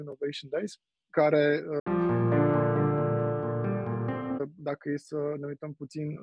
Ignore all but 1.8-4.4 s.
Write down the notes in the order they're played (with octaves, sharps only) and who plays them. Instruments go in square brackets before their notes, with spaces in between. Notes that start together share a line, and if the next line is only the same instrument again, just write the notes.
[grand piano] F3 [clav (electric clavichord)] G3
[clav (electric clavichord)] A#2
[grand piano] D3 [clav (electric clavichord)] D4
[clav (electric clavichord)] A#2
[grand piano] D3 [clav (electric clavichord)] G3
[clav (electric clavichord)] A#2
D4
A#2
G3
A#2
C4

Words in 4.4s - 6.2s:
dacă e să ne uităm puțin